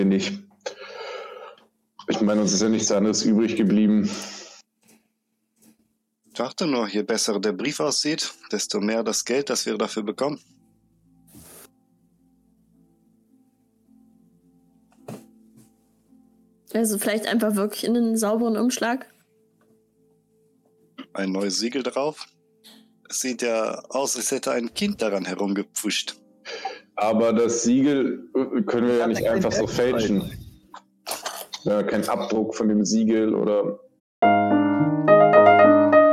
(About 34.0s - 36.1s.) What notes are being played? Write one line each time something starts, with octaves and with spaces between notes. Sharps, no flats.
G#2 F5
D4
D#3
G#3 D#5
F5
G#2 D#5
F5
D#5
D4
D#5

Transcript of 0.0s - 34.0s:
nicht? Ich meine, uns ist ja nichts anderes übrig geblieben. ich dachte nur, je besser der Brief aussieht, desto mehr das Geld, das wir dafür bekommen. Also vielleicht einfach wirklich in einen sauberen Umschlag. Ein neues Siegel drauf. Es sieht ja aus, als hätte ein Kind daran herumgepfuscht. Aber das Siegel äh, können wir ja nicht einfach so fälschen. Ja, kein Abdruck von dem Siegel oder